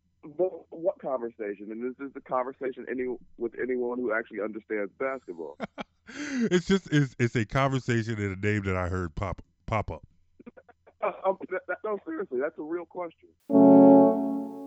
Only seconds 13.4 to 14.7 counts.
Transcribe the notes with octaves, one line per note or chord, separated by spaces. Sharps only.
C#3 F#3 A3 C#4